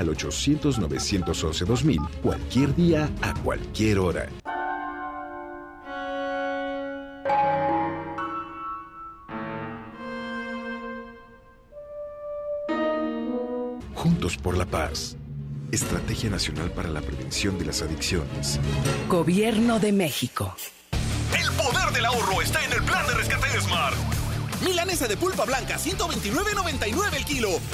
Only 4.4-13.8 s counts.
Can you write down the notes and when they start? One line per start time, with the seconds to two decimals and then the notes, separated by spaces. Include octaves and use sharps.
4.45 D4 F4 F#5 G5
5.82 C#4 F#5
7.25 F#2 D#3 C#5 G#5
7.69 E4
8.18 C#6 E6 F#6
9.29 D#2 A2
9.92 A#3 C5
11.73 D5
12.69 A#3 D#4
13.24 B3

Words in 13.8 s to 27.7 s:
Juntos por la paz. Estrategia Nacional para la Prevención de las Adicciones. Gobierno de México. El poder del ahorro está en el plan de rescate de Smart. Milanesa de pulpa blanca, 129.99 el kilo.